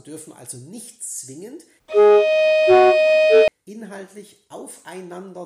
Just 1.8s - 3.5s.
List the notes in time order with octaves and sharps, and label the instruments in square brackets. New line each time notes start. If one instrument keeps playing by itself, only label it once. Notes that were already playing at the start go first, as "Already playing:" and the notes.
[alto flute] G#4 [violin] D#5
[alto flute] F#4
A4